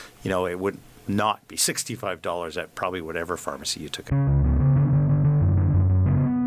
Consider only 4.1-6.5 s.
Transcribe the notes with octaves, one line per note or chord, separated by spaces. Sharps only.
C#3 C#4
C#2
C#3 B3
C#3
D3
D3
D3
D3
F#2
D3
F#2
F#2
C#3 B3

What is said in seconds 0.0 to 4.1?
you know, it would not be sixty five dollars at probably whatever pharmacy you took